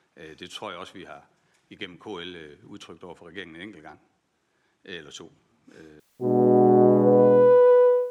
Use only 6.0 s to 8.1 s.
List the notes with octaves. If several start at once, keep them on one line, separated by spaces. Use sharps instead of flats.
B2 G#3 B3 D4 F#4
B4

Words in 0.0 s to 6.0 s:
Øh, det tror jeg også, vi har igennem KL øh, udtrykt over for regeringen en enkelt gang. Eller to.